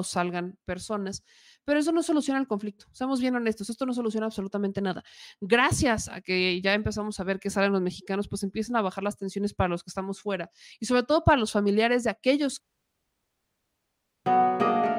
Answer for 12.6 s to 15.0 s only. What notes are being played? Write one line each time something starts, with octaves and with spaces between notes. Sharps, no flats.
F#3 B3 A4
A#3 D4 G#4 D#5
A3 A#4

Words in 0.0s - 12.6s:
salgan personas, pero eso no soluciona el conflicto. Seamos bien honestos, esto no soluciona absolutamente nada. Gracias a que ya empezamos a ver que salen los mexicanos, pues empiezan a bajar las tensiones para los que estamos fuera y sobre todo para los familiares de aquellos